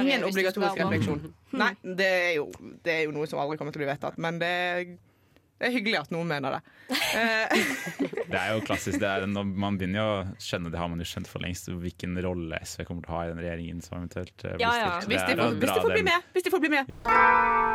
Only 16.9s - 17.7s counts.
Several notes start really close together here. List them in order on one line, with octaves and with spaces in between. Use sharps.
A#3 A4 B4 G4